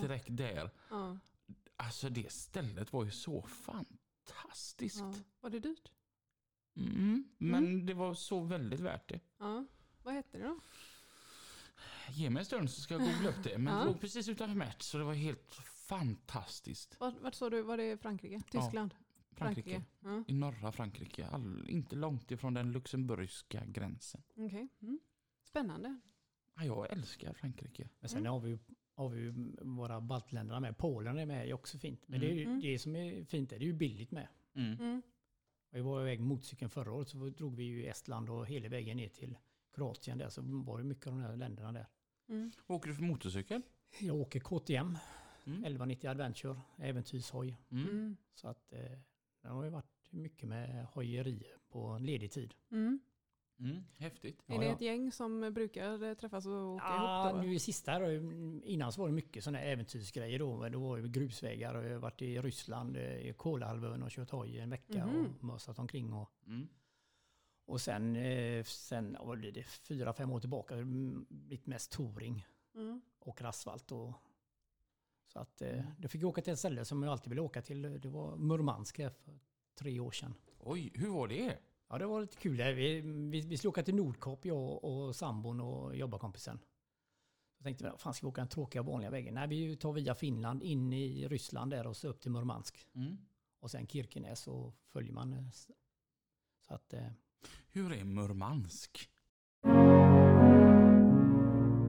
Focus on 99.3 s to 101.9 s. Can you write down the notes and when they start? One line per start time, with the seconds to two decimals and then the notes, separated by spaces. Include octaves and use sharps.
99.67 F#1 F#2 C#3 A#3 C#4
100.37 G#3 B3
101.07 A#1 A#2 C#3